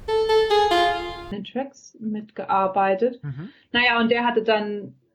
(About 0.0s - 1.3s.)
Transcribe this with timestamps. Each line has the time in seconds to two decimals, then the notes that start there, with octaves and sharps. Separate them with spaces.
0.08 A4
0.29 A4
0.50 G#4
0.71 F4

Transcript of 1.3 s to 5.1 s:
den Tracks mitgearbeitet. Mhm. Naja, und der hatte dann,